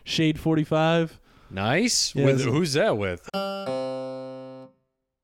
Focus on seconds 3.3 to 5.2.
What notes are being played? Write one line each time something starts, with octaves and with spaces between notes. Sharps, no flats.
G3
C3